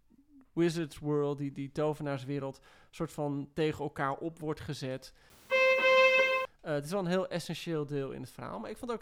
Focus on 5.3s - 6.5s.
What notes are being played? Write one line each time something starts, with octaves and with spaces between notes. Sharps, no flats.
C5
C5